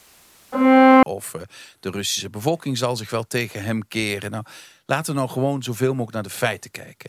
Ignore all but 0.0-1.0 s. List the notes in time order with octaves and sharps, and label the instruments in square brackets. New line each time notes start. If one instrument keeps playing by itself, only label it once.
[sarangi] C4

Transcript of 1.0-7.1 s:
Of uh, de Russische bevolking zal zich wel tegen hem keren. Nou, laten we nou gewoon zoveel mogelijk naar de feiten kijken.